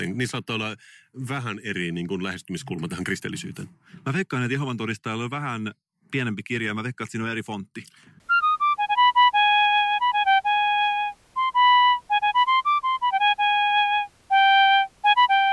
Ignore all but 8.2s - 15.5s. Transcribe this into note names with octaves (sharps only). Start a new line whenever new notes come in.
F6
D#6
D6
G#5
G#5
B5
B5
G#5
B5
G#5
G5
G#5
C6
B5
G#5
G#5
B5
C6
D6
C6
B5
G5
G#5
G#5
G5
G#5
B5
G5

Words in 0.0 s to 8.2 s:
Niin saattaa olla vähän eri niin kuin lähestymiskulma tähän kristillisyyteen. Mä veikkaan, että Jehovan todistajilla on vähän pienempi kirja, ja mä veikkaan, että siinä on eri fontti.